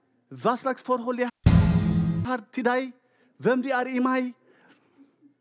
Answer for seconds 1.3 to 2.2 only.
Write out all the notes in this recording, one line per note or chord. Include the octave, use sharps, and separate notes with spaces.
G#2 E3 F3 G#3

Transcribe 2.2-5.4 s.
har til deg, hvem de er i meg.